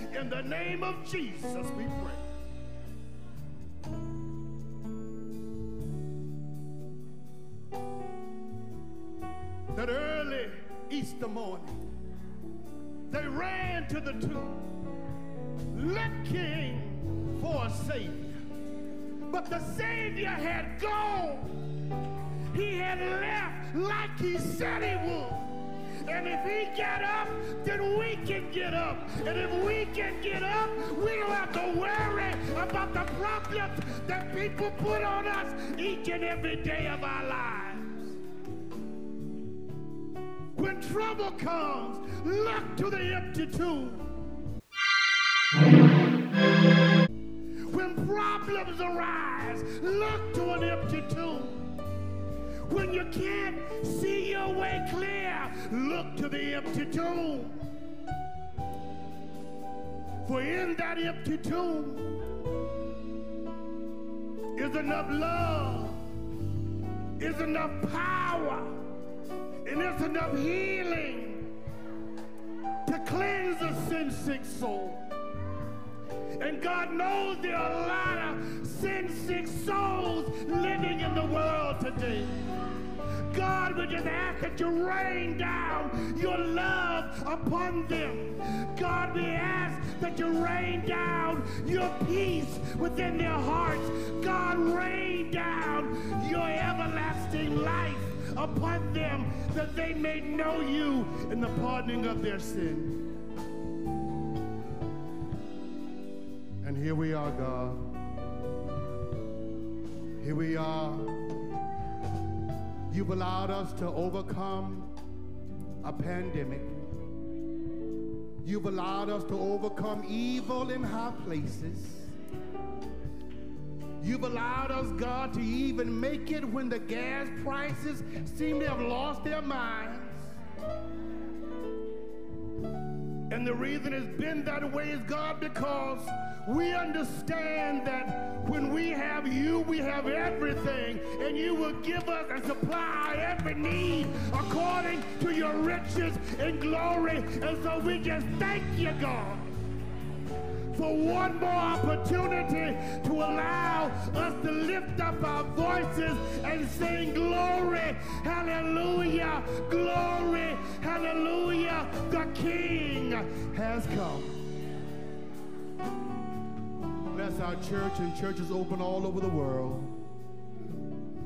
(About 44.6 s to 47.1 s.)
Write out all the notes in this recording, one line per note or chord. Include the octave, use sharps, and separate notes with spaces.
D6 F6 G6 B6 C7
D3 D#3 F3 B3
E3 G3 C5 G#6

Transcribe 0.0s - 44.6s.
In the name of Jesus, we pray. That early Easter morning, they ran to the tomb looking for a Savior. But the Savior had gone. He had left like he said he would. And if he get up, then we can get up. And if we can get up, we don't have to worry about the problems that people put on us each and every day of our lives. When trouble comes, look to the empty tomb.